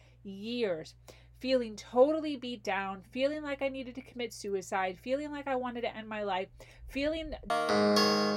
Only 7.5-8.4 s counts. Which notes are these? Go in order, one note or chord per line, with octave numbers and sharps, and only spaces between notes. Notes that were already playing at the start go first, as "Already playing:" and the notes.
Already playing: D#3 A#3
G#2
D#3 C#5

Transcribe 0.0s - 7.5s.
years, feeling totally beat down, feeling like I needed to commit suicide, feeling like I wanted to end my life, feeling